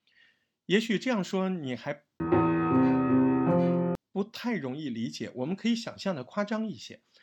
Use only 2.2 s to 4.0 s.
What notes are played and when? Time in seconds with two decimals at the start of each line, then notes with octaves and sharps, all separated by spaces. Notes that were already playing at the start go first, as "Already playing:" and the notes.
Already playing: E2 A#3
2.32 E2
2.70 C3
3.09 C3
3.47 F3